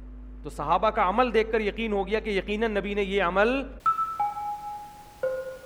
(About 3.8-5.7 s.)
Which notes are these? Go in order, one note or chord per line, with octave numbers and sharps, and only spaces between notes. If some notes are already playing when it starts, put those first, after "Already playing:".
E6
G#5
C5